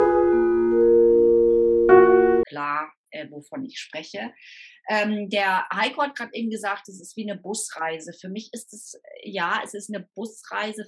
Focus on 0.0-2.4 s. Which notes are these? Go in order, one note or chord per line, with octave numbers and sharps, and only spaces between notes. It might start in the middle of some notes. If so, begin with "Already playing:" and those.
Already playing: F4 G#4 B4
A#3
A#4
D4
F4
A#3 F#4